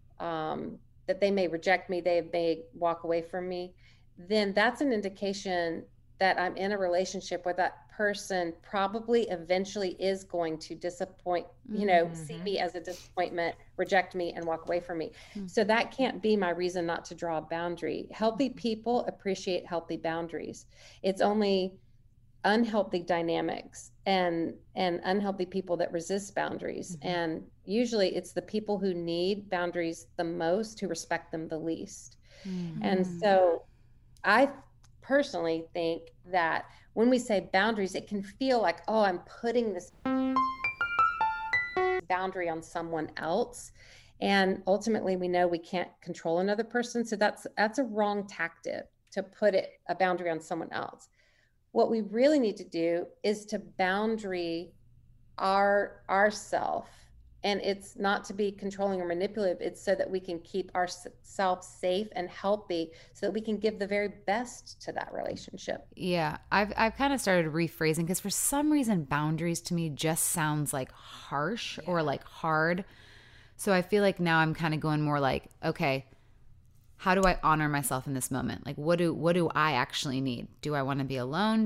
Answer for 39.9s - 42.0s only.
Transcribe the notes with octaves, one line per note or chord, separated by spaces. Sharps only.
C4
C6
D7
F6
E6
A5
B6
F#4